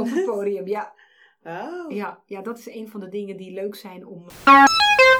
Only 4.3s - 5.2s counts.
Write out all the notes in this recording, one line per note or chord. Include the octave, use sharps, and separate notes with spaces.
C#4
E6
G#5
C5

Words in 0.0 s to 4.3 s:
op het podium, ja. Wauw. ja. Ja, dat is een van de dingen die leuk zijn om...